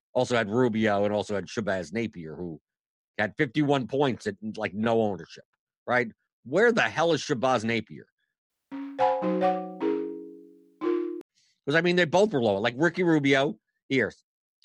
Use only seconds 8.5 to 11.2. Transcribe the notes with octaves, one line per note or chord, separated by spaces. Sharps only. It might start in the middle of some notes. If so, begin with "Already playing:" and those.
C#4
C5 F#5 G#5 A5 B5
F#3 D#4 F#4 C5
C#5 F#5 D6
C#4 E4 G#4 A#4
D#4 F4 A#4